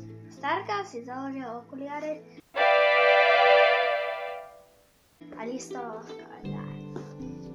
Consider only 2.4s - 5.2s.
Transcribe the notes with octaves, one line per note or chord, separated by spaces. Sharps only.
B4 D5 E5 F5 G5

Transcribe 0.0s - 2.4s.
Starka si založila okuliare